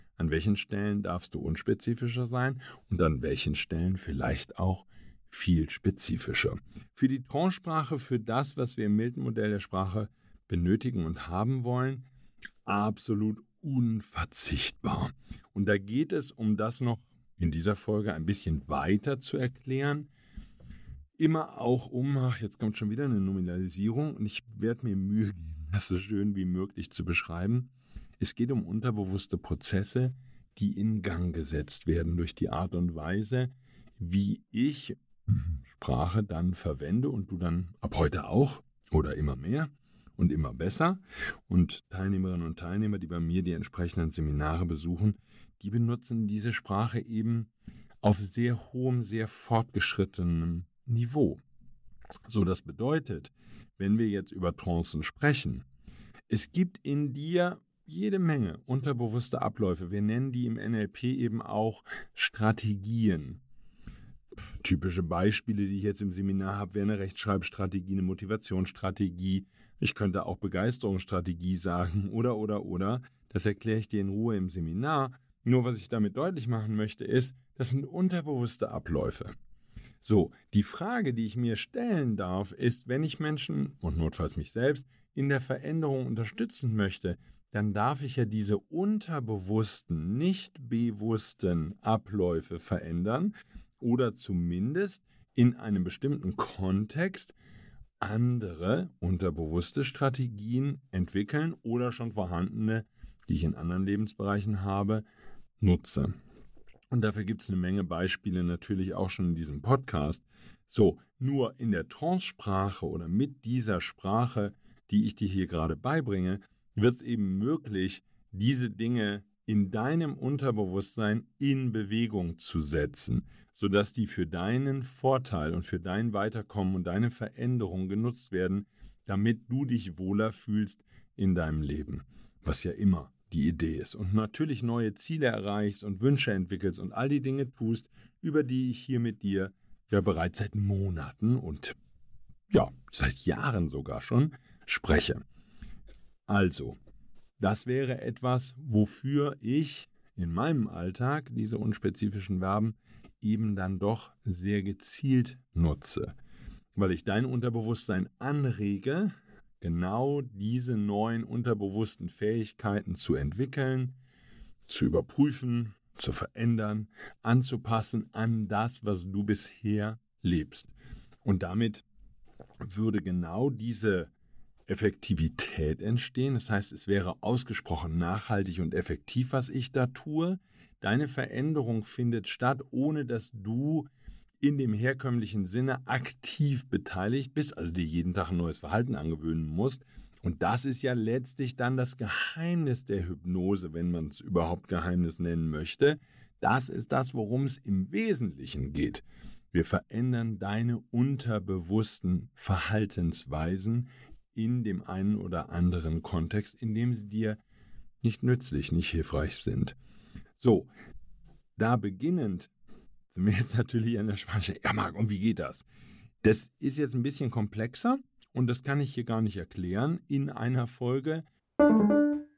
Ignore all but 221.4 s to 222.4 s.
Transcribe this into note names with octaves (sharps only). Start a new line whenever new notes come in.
D4
A3
G#3
D4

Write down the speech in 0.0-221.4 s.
an welchen Stellen darfst du unspezifischer sein und an welchen Stellen vielleicht auch viel spezifischer. Für die Tranchesprache, für das, was wir im Milton-Modell der Sprache benötigen und haben wollen, absolut unverzichtbar. Und da geht es, um das noch in dieser Folge ein bisschen weiter zu erklären, immer auch um, ach, jetzt kommt schon wieder eine Nominalisierung und ich werde mir Mühe geben, das so schön wie möglich zu beschreiben. Es geht um unterbewusste Prozesse, die in Gang gesetzt werden durch die Art und Weise, wie ich Sprache dann verwende und du dann ab heute auch oder immer mehr und immer besser. Und Teilnehmerinnen und Teilnehmer, die bei mir die entsprechenden Seminare besuchen, die benutzen diese Sprache eben auf sehr hohem, sehr fortgeschrittenem Niveau. So, das bedeutet, wenn wir jetzt über Trancen sprechen, es gibt in dir jede Menge unterbewusste Abläufe. Wir nennen die im NLP eben auch Strategien. Typische Beispiele, die ich jetzt im Seminar habe, wäre eine Rechtschreibstrategie, eine Motivationsstrategie. Ich könnte auch Begeisterungsstrategie sagen oder, oder, oder. Das erkläre ich dir in Ruhe im Seminar. Nur was ich damit deutlich machen möchte, ist, das sind unterbewusste Abläufe. So, die Frage, die ich mir stellen darf, ist, wenn ich Menschen und notfalls mich selbst in der Veränderung unterstützen möchte, dann darf ich ja diese unterbewussten, nicht bewussten Abläufe verändern oder zumindest in einem bestimmten Kontext andere unterbewusste Strategien entwickeln oder schon vorhandene, die ich in anderen Lebensbereichen habe, nutze. Und dafür gibt es eine Menge Beispiele natürlich auch schon in diesem Podcast. So, nur in der Trance-Sprache oder mit dieser Sprache, die ich dir hier gerade beibringe, wird es eben möglich, diese Dinge in deinem Unterbewusstsein in Bewegung zu setzen, sodass die für deinen Vorteil und für dein Weiterkommen und deine Veränderung genutzt werden, damit du dich wohler fühlst in deinem Leben, was ja immer die Idee ist. Und natürlich neue Ziele erreichst und Wünsche entwickelst und all die Dinge tust, über die ich hier mit dir ja bereits seit Monaten und ja, seit Jahren sogar schon spreche. Also, das wäre etwas, wofür ich in meinem Alltag diese unspezifischen Verben eben dann doch sehr gezielt nutze, weil ich dein Unterbewusstsein anrege, genau diese neuen unterbewussten Fähigkeiten zu entwickeln, zu überprüfen, zu verändern, anzupassen an das, was du bisher lebst. Und damit würde genau diese Effektivität entstehen. Das heißt, es wäre ausgesprochen nachhaltig und effektiv, was ich da tue. Deine Veränderung findet statt, ohne dass du in dem herkömmlichen Sinne aktiv beteiligt bist, also dir jeden Tag ein neues Verhalten angewöhnen musst. Und das ist ja letztlich dann das Geheimnis der Hypnose, wenn man es überhaupt Geheimnis nennen möchte. Das ist das, worum es im Wesentlichen geht. Wir verändern deine unterbewussten Verhaltensweisen in dem einen oder anderen Kontext, in dem sie dir nicht nützlich, nicht hilfreich sind. So, da beginnend sind wir jetzt natürlich an der Spanische. Ja, Marc, und wie geht das? Das ist jetzt ein bisschen komplexer und das kann ich hier gar nicht erklären in einer Folge